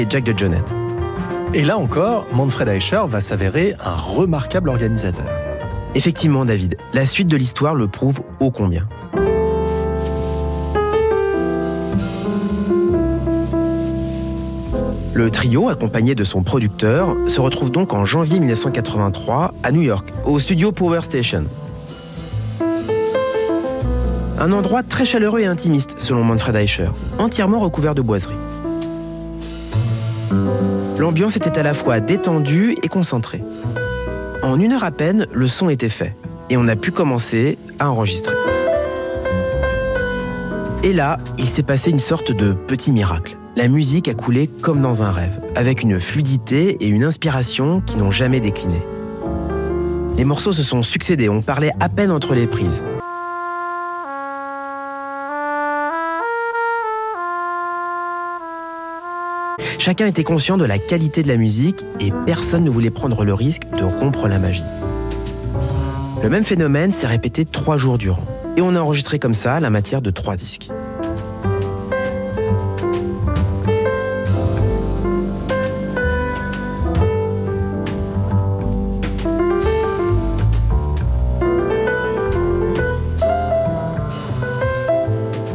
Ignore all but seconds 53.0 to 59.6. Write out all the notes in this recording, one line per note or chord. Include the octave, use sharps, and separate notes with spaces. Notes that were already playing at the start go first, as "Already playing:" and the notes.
Already playing: F4
C#4
D4
E4
A#4
A#4
A4
F4
E4
F4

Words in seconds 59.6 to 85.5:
Chacun était conscient de la qualité de la musique et personne ne voulait prendre le risque de rompre la magie. Le même phénomène s'est répété trois jours durant. Et on a enregistré comme ça la matière de trois disques.